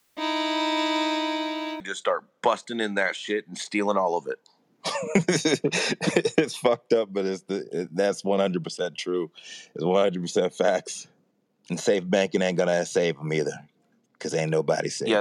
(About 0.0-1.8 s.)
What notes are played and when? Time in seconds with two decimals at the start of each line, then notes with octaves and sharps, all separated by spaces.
0.18 D#4 E4